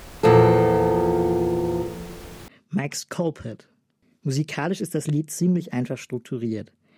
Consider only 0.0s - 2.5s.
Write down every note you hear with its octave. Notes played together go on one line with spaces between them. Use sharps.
E2 A#2 F3 A4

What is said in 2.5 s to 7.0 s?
Max Colpert. Musikalisch ist das Lied ziemlich einfach strukturiert.